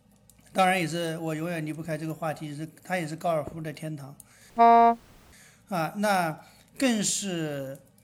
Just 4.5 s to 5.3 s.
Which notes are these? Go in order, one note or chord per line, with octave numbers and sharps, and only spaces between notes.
A#3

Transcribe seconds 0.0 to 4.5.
当然也是我永远离不开这个话题，是它也是高尔夫的天堂